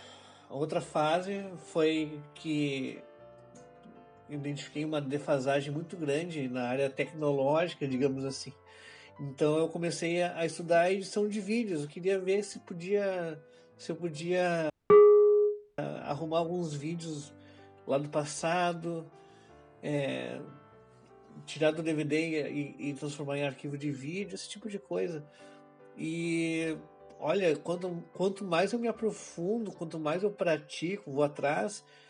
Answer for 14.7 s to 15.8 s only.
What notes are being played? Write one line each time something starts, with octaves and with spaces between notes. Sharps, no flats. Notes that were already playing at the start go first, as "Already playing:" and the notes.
G#4